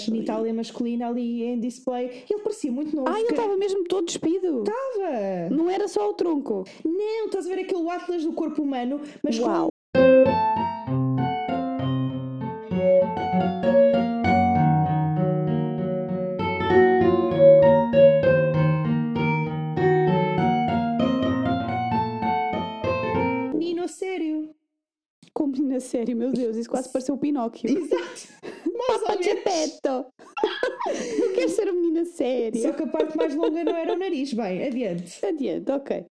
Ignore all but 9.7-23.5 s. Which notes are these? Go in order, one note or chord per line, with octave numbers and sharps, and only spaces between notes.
C4 C5
A3 A5
A3 A#5
C3
A3 F#5
C4 F5
C3 D#5
C3
A3
F#3 C#5
A3
F#5
F#3
F5
A#3 C#5
A#3 F5
F#2 F#5
D#3
D#3
F#3
A#3
F#3
F#3
F#2 A4
A4
A#3 F#4
F#3 F4
D#2 C#5
A#3 A#5
D#2 C#5
D#2 C5
D#3 C5
A#3
D#3 A#4
D#3
D#3 F#4
F#3 A4
A#3 F#5
A#3 F5
C4 D#5
D#5
A#2
F5
A#2
F#5
A3 A5
A3 F#5
A3 D#5
A#2 C5
A4
C4 A#4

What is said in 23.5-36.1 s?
um menino a sério. Como menina sério, meu Deus, isso quase pareceu o Pinóquio. Exato! Menos. Geppetto. Eu quero ser uma menina séria. Só que a parte mais longa não era o nariz. Bem, adiante. Adiante, ok.